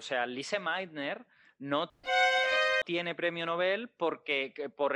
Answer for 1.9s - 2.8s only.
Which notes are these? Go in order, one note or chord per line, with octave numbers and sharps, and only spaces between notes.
C5 F#5
D#5